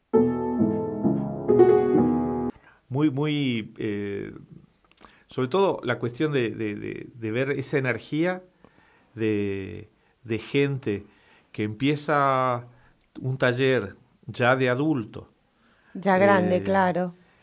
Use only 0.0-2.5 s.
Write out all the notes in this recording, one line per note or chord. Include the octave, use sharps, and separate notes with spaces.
E2 B2 A4
G#2 E3
C#2 C#3 E3
E2 B2 G#4
F#4
G#4
E2 D#3